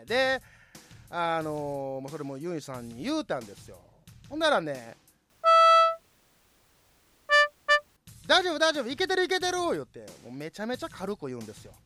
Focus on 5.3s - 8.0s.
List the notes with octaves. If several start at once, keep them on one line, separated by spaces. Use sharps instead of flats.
E5
D5
D5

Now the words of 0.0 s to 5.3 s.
であのーそれもユンさんに言うたんですよ。ほんならね